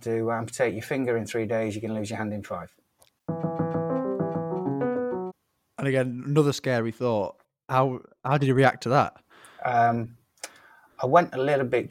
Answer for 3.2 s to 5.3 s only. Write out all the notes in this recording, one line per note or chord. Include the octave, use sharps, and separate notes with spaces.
E3
E3
E3
E3
C4
G3
E3
E3
F#3
C#3
B3
B3
F#3